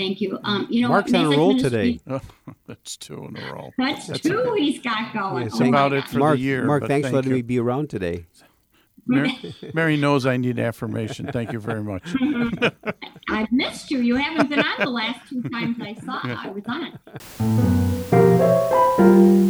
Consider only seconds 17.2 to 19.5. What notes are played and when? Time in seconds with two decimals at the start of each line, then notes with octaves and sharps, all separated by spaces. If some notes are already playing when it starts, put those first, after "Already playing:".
17.40 A2
17.58 F#2 B3
18.12 B2 F3 G4 A#4 F5
18.39 C5 C#5 E5
18.71 C5 A5 B5
18.98 G3 F4 A#4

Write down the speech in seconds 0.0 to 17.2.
Thank you. Um, you know, Mark's on a roll today. that's two in a row. That's, that's two a, he's got going. That's oh about it for Mark, the year. Mark, thanks for letting you. me be around today. Mary, Mary, knows I need affirmation. Thank you very much. I've missed you. You haven't been on the last two times I saw. I was on.